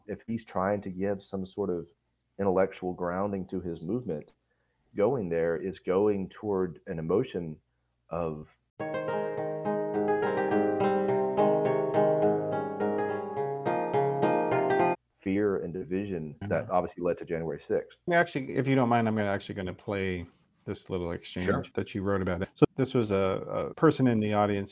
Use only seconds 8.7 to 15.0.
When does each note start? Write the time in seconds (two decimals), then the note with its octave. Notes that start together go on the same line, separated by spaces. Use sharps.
8.79 D#3 C#5
8.94 C5
9.08 G#3 D#4 A#4
9.37 D#3
9.65 G#3 D#4
9.94 G#2 G4
10.08 G#4
10.22 G3 C4 A#4
10.37 G4
10.51 G#2 G4
10.80 G3 C4
11.08 C3
11.37 D#3 G#3
11.65 C3 C#5
11.94 D#3 G#3
12.22 G#2
12.51 G3 C#4
12.80 G#2 A#4
12.98 G#4
13.09 G3 C#4
13.37 C#3
13.66 F3 A#3 D#4
13.93 C#3
14.22 F3 A#3 D#4
14.51 C3 F4
14.70 G4
14.79 F3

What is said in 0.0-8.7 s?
If he's trying to give some sort of intellectual grounding to his movement, going there is going toward an emotion of